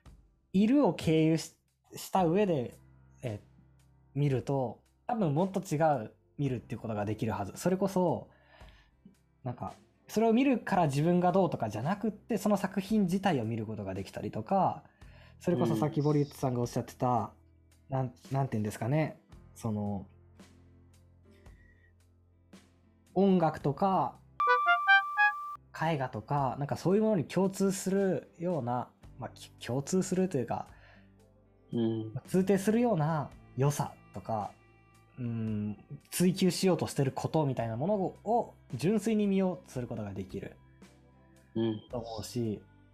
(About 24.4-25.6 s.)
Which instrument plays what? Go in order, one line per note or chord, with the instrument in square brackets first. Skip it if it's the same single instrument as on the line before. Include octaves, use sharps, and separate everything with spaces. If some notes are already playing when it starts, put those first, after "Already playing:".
Already playing: [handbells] D6
[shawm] B4
F5
G5
G#5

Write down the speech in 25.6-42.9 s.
絵画とか、なんかそういうものに共通するような、まあ、き共通するというか、うん。通底するような良さとか、うん、追求しようとしてることみたいなものを純粋に見ようとすることができるうん。と思うし、